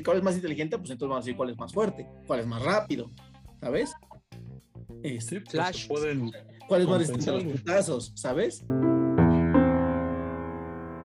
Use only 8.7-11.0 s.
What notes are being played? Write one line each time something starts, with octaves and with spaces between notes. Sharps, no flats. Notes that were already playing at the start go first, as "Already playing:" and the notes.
Already playing: C3 A3
E4
E2
C4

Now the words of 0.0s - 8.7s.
cuál es más inteligente, pues entonces vamos a decir cuál es más fuerte, cuál es más rápido, ¿sabes? Este, pues, Flash. pueden cuál es más a los putazos, ¿sabes?